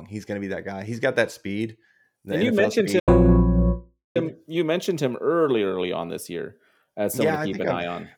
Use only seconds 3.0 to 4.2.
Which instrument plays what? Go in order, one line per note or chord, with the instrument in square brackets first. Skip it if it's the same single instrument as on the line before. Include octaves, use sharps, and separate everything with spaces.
[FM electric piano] A#1 F3 F#3 C4 B4 C#5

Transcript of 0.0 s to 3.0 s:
He's going to be that guy. He's got that speed. And you NFL mentioned speed.